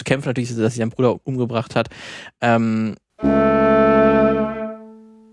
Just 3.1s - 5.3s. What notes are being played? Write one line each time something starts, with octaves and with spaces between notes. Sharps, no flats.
C#2 A3